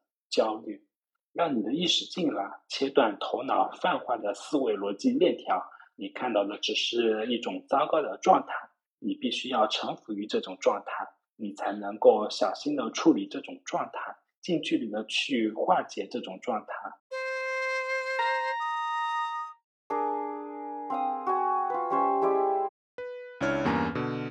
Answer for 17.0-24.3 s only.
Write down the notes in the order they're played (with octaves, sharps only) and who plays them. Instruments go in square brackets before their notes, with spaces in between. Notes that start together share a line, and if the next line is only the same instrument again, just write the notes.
[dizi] C5
[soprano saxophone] A#5
[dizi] D#6
[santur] D4 G#4 A#4 D6
C4 F5 D#6
F#4 G#5
F4 B4
G3 C#4 C5 E5
G#3 E4 G4 D5
[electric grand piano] B4
C#2 D4 E4 C#5 F6
E2 G2 A#3 C#4 G#5 A#5
B2 D3